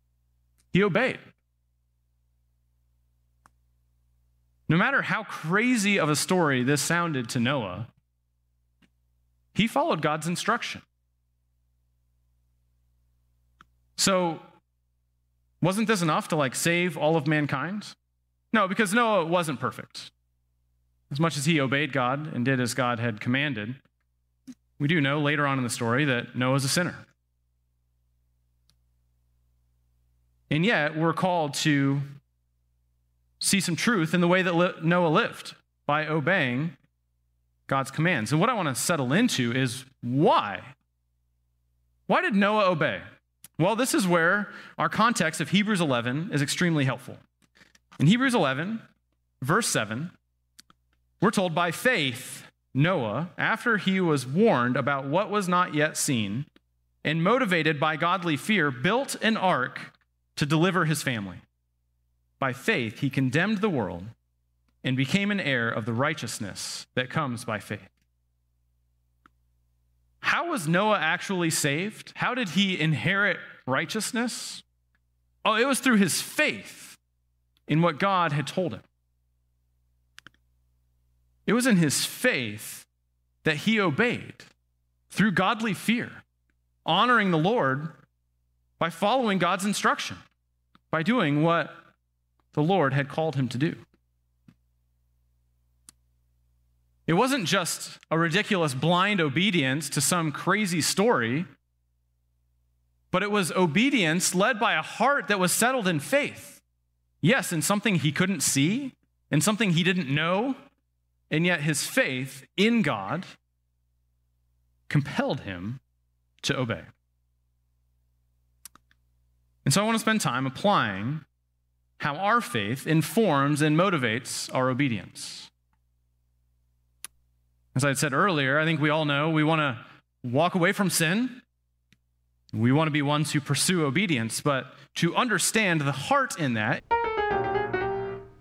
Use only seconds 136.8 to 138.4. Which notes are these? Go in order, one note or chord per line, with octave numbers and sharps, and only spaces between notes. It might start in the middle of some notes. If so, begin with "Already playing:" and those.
A#4
A4
G#4
B1 A#2 F#3 G4
G4
G#4
F#4
G4